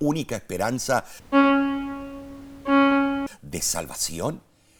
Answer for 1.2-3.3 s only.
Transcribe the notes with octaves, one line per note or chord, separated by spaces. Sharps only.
C#4
C#4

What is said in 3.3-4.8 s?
de salvación?